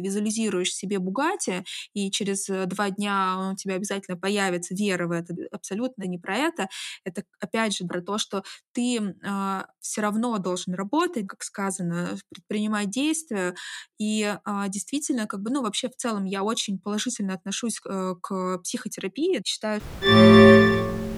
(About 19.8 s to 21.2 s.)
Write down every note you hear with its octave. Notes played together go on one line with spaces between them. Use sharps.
A2 F3 G4 C#5 A6